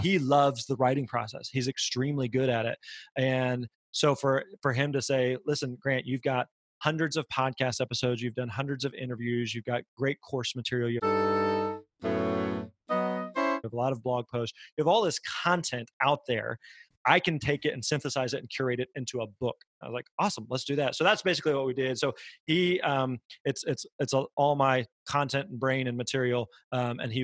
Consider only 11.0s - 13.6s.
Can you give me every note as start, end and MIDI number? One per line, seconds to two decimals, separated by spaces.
11.03 11.76 43
11.03 11.76 63
11.03 11.76 69
12.04 12.62 42
12.04 12.62 45
12.04 12.62 57
12.04 12.62 59
12.04 12.62 73
12.91 13.26 54
12.91 13.26 59
12.91 13.26 75
13.36 13.56 61
13.36 13.56 64
13.36 13.56 72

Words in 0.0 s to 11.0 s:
he loves the writing process. He's extremely good at it. And so for for him to say listen grant you've got hundreds of podcast episodes, you've done hundreds of interviews, you've got great course material, you